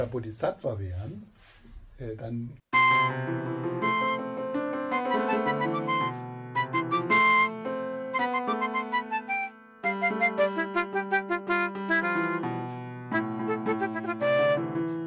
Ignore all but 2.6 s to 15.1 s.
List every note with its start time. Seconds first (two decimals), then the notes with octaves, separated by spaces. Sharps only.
2.73 B2 C6
2.91 C3
3.09 C3
3.27 E3
3.46 E3
3.64 F3
3.81 A3 C6
4.01 C4
4.19 C4
4.37 C4
4.54 D4
4.73 C4
4.91 B3 C6
5.05 C4 B5
5.14 A3
5.19 B3
5.28 A5
5.32 A3
5.46 D3 B5
5.60 B5
5.65 E3
5.73 D6
5.87 C6
6.01 B2
6.55 C3 B5
6.73 E3 C6
6.91 F3 D6
7.10 A3 C6
7.65 C4
8.14 C6
8.19 B3 B5
8.33 C6
8.47 A3 D6
8.61 C6
8.74 C6
8.92 B5
9.11 A5
9.28 G5
9.84 G3 F5
10.02 F5
10.10 A3
10.20 F5
10.38 G3 D5
10.56 E4
10.74 F4
10.93 G3 G4
11.11 G4
11.29 F4
11.47 G3 F4
11.75 G3
11.88 E4
12.02 F3 F4
12.15 E3
12.43 B2
13.11 A2 E4
13.39 A2
13.47 A4
13.66 A2 A4
13.80 G4
13.93 E4
14.03 G4
14.07 F4
14.20 C3 D5
14.39 D3
14.57 E3
14.75 E3